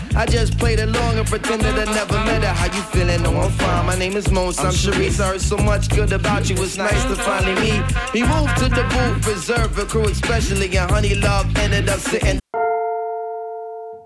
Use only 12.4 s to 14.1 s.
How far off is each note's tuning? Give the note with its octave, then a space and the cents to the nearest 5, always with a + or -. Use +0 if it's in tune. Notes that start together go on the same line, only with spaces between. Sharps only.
A4 +15 F5 +0 A#5 -30